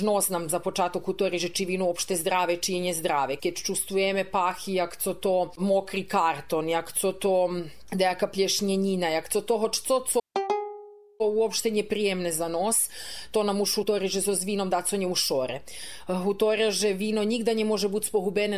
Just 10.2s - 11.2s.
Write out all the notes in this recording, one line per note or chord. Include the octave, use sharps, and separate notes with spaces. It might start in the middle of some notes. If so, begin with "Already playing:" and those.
G4
G#4